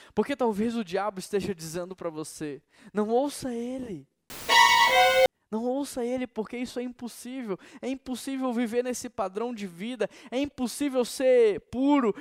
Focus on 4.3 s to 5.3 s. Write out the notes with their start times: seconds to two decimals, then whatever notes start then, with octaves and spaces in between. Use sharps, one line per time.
4.50 A#5 B5 C#6
4.89 C5 F#5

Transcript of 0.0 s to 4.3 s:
Porque talvez o diabo esteja dizendo para você: não ouça ele.